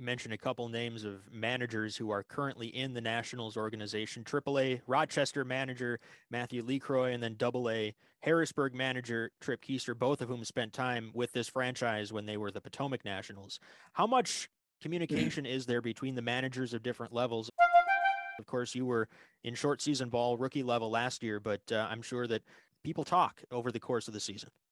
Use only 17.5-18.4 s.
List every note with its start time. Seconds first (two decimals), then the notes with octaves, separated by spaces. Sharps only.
17.59 F5
17.73 F5
17.88 G5
18.02 G5